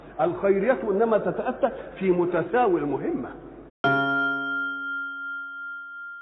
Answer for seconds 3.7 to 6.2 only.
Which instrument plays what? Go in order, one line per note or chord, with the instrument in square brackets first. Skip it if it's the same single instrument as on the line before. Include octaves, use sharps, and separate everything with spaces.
[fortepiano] C#3 [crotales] F6